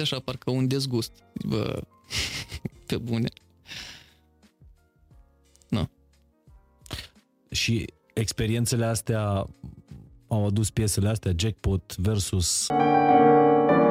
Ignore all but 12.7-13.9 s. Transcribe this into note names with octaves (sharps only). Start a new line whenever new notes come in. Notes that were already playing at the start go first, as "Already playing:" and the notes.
Already playing: D3 A#3 C#4 F#5
G5
G5
D3 A#3 C#4 F#5
E3 G3 A#3 C#4 D5